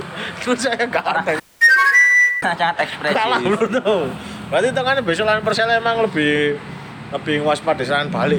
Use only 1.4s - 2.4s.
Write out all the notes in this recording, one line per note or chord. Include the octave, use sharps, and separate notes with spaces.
A#6
G6
C#6
G#6
B6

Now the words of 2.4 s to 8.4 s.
sangat ekspresif. Kalah bro. Berarti itu kan besok lawan Persela emang lebih lebih waspada serangan balik.